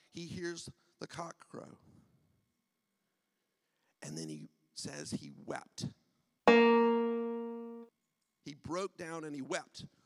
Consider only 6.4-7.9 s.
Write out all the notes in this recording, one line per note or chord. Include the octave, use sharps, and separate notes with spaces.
A#3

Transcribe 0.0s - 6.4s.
He hears the cock crow. And then he says he wept.